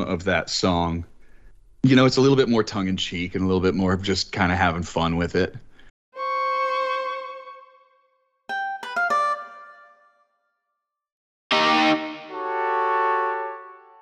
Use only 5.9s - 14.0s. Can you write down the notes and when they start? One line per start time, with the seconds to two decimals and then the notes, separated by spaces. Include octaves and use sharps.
6.15 C5 C#6
8.49 G5
8.83 B4
8.96 F5
9.10 D5
11.52 D#4 G4
12.31 F#4 G4 A4 C#5 A5